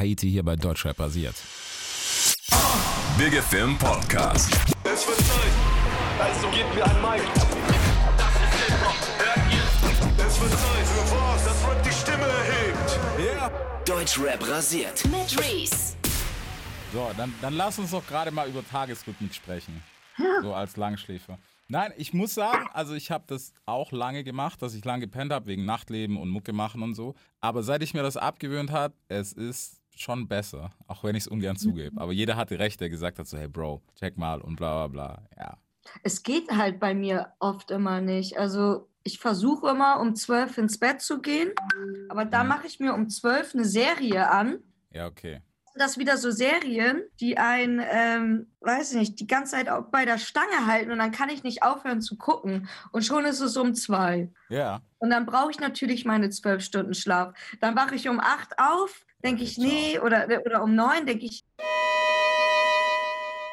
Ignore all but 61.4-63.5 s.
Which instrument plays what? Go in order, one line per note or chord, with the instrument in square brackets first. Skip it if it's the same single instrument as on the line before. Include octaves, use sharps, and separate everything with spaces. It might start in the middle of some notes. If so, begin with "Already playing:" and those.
[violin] D#5 B5